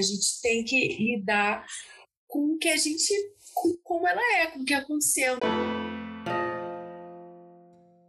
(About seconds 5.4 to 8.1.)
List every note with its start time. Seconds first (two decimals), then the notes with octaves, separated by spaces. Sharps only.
5.41 F2 A3 B4
6.26 F3 D#5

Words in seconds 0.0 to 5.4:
A gente tem que lidar com o que a gente, com como ela é, com o que aconteceu.